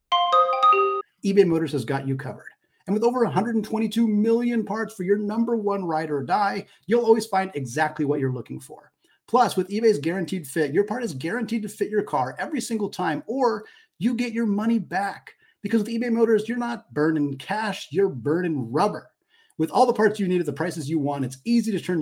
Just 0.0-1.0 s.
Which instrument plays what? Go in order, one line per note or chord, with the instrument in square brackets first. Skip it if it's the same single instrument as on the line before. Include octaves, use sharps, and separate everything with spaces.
[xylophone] F5 C6
C5 D#6
G5
D#6
G4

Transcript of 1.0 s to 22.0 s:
eBay Motors has got you covered. And with over 122 million parts for your number one ride or die, you'll always find exactly what you're looking for. Plus, with eBay's guaranteed fit, your part is guaranteed to fit your car every single time, or you get your money back. Because with eBay Motors, you're not burning cash, you're burning rubber. With all the parts you need at the prices you want, it's easy to turn